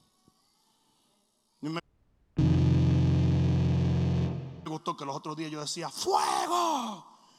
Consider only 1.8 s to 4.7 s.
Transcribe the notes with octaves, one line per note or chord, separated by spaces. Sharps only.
F2 C3 D#3